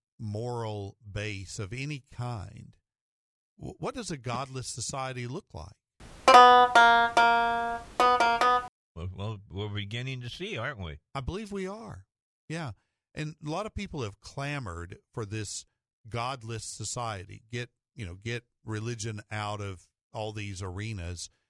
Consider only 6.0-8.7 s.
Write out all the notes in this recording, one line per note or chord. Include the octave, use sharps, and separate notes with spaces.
C4
B3
A#3
A#3
B3
A#3
B3